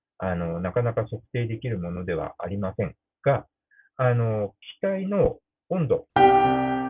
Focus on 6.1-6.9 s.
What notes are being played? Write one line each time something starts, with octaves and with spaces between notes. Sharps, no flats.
C2 G4 G5
C3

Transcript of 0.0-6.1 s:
あの、なかなか測定できるものではありませんが、あの、気体の温度